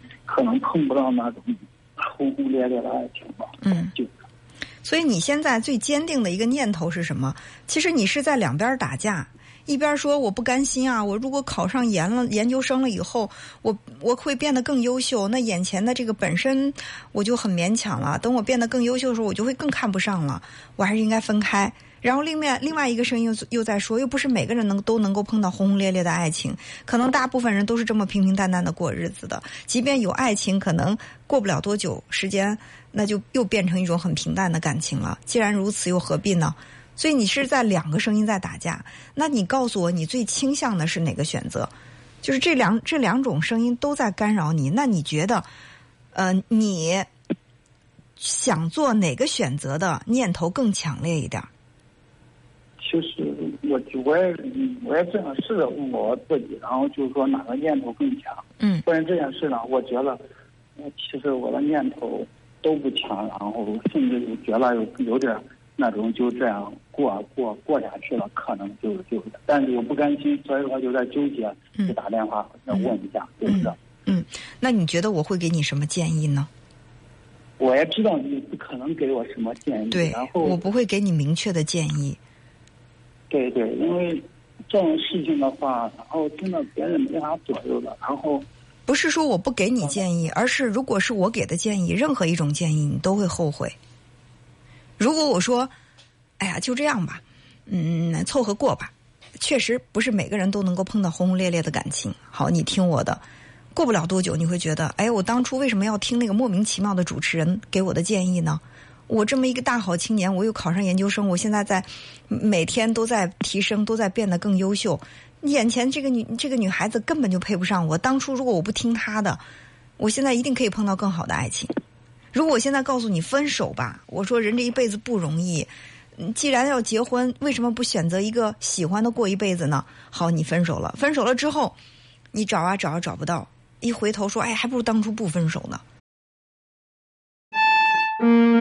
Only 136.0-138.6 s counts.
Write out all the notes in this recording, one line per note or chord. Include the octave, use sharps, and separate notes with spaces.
A5
A#3